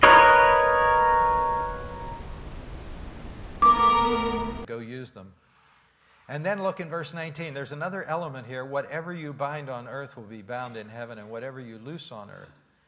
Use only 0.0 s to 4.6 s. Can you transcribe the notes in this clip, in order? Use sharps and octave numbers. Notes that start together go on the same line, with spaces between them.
A#4 B4 C#5 D#5
A3 B3 A#4 D6